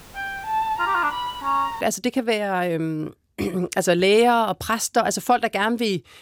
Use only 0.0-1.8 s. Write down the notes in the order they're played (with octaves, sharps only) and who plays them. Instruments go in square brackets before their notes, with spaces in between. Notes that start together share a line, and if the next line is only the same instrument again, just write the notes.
[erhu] G5
A5
[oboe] F4 [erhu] A#5
[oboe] G4
F4
D4
[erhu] B5
[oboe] C#4 [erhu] A#5